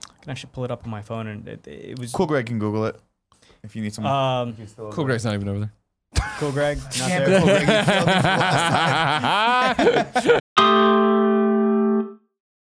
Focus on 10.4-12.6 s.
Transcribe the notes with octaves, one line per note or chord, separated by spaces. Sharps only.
A3 G4 C6 D#6